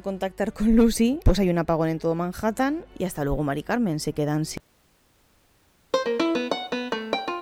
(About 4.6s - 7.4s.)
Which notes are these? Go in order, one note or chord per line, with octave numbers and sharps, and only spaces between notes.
C5
A#3
E4
B3
F#5
B3
A3
G5
F4